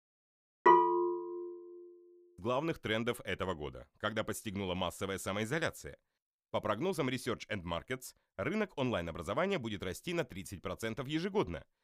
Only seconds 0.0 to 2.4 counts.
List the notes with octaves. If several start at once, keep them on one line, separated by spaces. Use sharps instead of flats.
F4 A4 C6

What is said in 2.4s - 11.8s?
главных трендов этого года, когда постигнула массовая самоизоляция. По прогнозам Research and Markets, рынок онлайн-образования будет расти на 30% ежегодно.